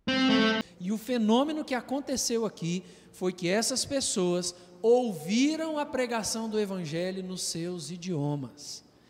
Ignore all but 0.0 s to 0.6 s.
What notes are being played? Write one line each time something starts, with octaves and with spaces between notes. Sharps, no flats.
C4
A3